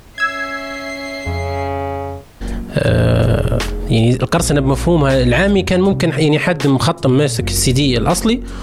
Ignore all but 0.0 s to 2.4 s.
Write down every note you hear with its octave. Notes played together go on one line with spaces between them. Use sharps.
C#4 E5 E6 G#6 C7
F2 C#3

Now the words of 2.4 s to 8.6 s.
آه، يعني القرصنة بمفهومها العامي كان ممكن يعني حد مخطم ماسك السي دي الأصلي